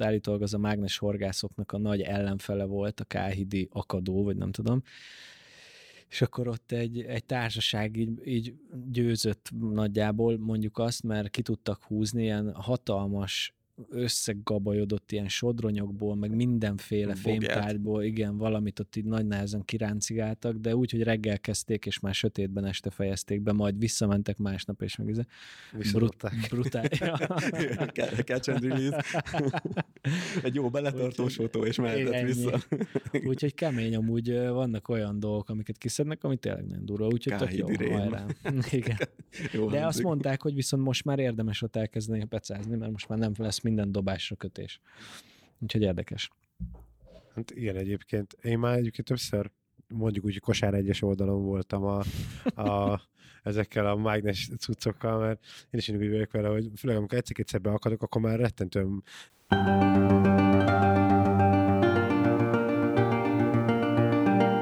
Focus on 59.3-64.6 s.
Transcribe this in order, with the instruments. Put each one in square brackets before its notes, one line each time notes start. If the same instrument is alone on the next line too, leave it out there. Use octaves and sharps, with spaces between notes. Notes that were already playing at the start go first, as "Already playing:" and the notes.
[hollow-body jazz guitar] G2 G5
G3
D4
G2
G2
G3
D4
G2
G5
G2 F5
G3
D4
G2
G2
G3
D4
G2
A#2 F4
A#3
D4
A#2
A#2
A#3
D4
A#2
A#2 G4
A#3
D4
A#2
A#2
A#3
D4
A#2
D4
G3
A#3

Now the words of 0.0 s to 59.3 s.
állítólag az a mágnes horgászoknak a nagy ellenfele volt, a Káhidi akadó, vagy nem tudom, és akkor ott egy, egy társaság így, így győzött nagyjából, mondjuk azt, mert ki tudtak húzni ilyen hatalmas összegabajodott ilyen sodronyokból, meg mindenféle Bogját. fémtárgyból, igen, valamit ott így nagy nehezen kiráncigáltak, de úgy, hogy reggel kezdték, és már sötétben este fejezték be, majd visszamentek másnap, és meg ez brut, brutál. Catch and release. Egy jó beletartós fotó, és mehetett vissza. úgyhogy kemény, amúgy vannak olyan dolgok, amiket kiszednek, ami tényleg nem durva, úgyhogy tök jó, Igen. Jó de azt mondták, hogy viszont most már érdemes ott elkezdeni pecázni, mert most már nem lesz minden dobásra kötés. Úgyhogy érdekes. Hát igen, egyébként. Én már egyébként többször mondjuk úgy, kosár egyes oldalon voltam a, a, ezekkel a mágnes cuccokkal, mert én is úgy vagyok vele, hogy főleg amikor egyszer-kétszer beakadok, akkor már rettentően